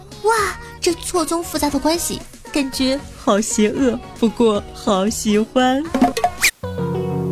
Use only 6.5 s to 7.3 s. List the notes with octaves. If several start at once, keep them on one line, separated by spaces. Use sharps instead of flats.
F#2 B4
C#3 F3 A#4
F#2 F#4
C#3 F3